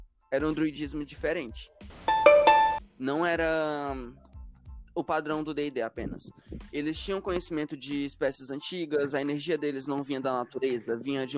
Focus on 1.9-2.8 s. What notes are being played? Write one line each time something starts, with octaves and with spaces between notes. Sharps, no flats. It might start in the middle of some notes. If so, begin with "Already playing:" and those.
A5
D5
A5